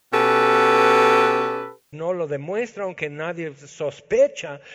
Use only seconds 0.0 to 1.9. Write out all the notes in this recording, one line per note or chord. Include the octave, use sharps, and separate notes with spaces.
B2 C#4 G4 A4 B4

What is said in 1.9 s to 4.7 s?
no lo demuestra, aunque nadie sospecha